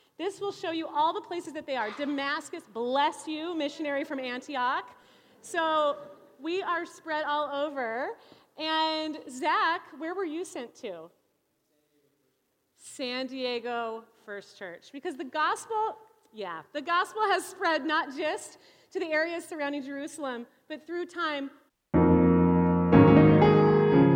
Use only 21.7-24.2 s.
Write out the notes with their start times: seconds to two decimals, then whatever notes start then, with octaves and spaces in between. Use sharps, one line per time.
21.94 F2 F3 A#3 D#4
22.92 G#2 D#3 F#3 A#3 C#4
23.07 C#4
23.17 D#4
23.42 G#4
23.92 C#3 F3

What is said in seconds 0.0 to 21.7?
This will show you all the places that they are. Damascus, bless you, missionary from Antioch. So we are spread all over. And Zach, where were you sent to? San Diego First Church. Because the gospel, yeah, the gospel has spread not just to the areas surrounding Jerusalem, but through time